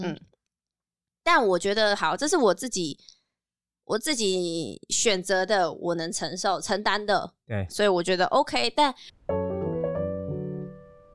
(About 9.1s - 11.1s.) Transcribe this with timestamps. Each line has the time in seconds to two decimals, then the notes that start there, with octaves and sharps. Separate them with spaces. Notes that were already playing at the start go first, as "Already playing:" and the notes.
9.29 F#2 A4 C#5
9.50 G4
9.61 E3 B3 E4 A4
9.73 B4
9.84 C#5
9.95 F#2 B4 D5
10.28 D3 F#3